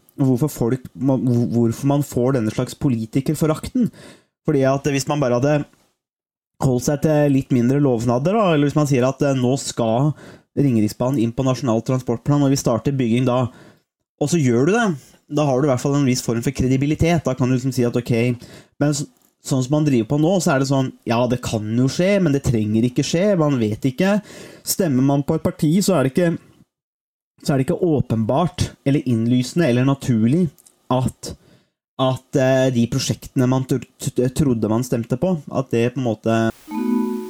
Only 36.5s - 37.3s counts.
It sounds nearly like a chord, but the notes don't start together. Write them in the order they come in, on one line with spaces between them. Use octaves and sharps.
D#4 A3 B3 F#4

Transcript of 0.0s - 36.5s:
hvorfor, folk, hvorfor man får denne slags politikerforakten. Fordi at hvis man bare hadde holdt seg til litt mindre lovnader, da, eller hvis man sier at nå skal Ringeriksbanen inn på Nasjonal transportplan, og vi starter bygging da, og så gjør du det, da har du i hvert fall en viss form for kredibilitet. Da kan du liksom si at ok Men sånn som man driver på nå, så er det sånn Ja, det kan jo skje, men det trenger ikke skje. Man vet ikke. Stemmer man på et parti, så er det ikke så er det ikke åpenbart eller innlysende eller naturlig at at uh, de prosjektene man trodde man stemte på, at det på en måte